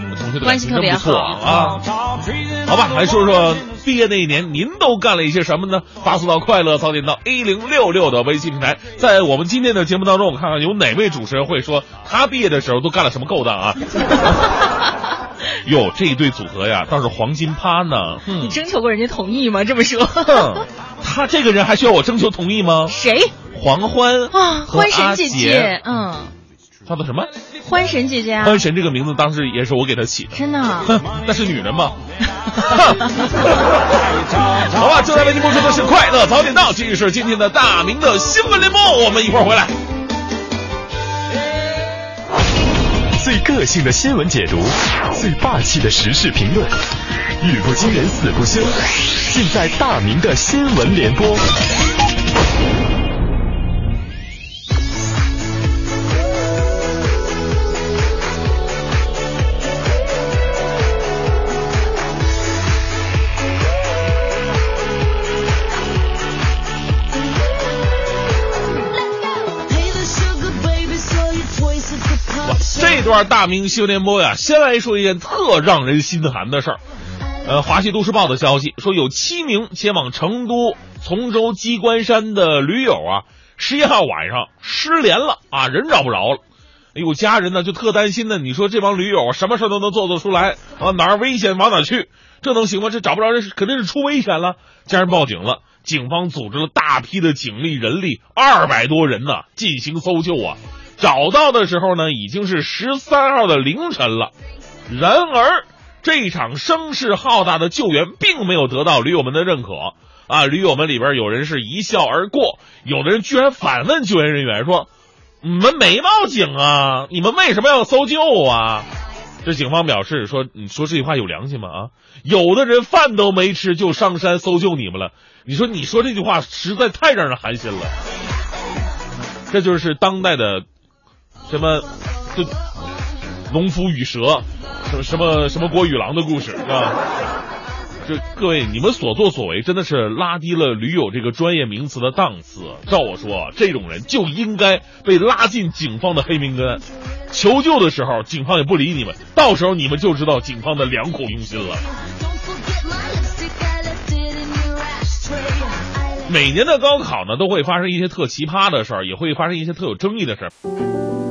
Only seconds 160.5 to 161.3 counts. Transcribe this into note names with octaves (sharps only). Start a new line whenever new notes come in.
F#3 G4
A#2 G4
D4
B3